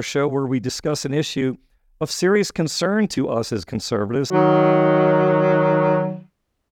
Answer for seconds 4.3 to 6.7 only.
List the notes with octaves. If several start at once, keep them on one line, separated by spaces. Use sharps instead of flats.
D#3 F#3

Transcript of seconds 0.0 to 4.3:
show where we discuss an issue of serious concern to us as conservatives.